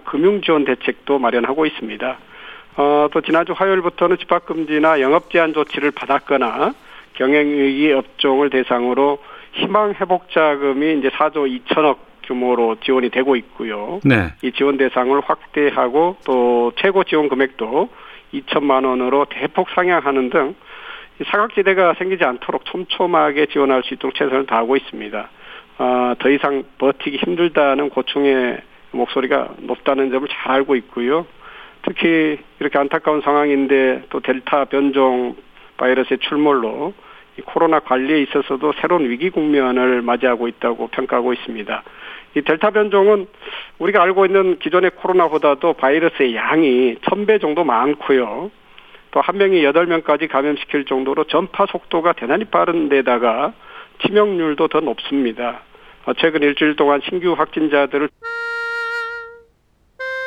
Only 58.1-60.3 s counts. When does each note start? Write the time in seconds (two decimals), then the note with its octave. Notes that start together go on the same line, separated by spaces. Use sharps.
58.24 A#4
60.00 C5